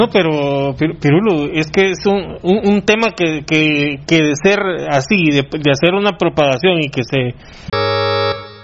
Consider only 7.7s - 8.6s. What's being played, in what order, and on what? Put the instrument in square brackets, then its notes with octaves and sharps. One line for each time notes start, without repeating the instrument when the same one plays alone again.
[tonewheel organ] G#2 G#4 A#4 C#5 D6 E6